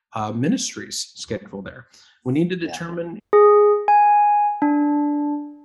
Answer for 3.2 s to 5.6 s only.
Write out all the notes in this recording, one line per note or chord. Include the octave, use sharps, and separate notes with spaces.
G#4
G#5
D4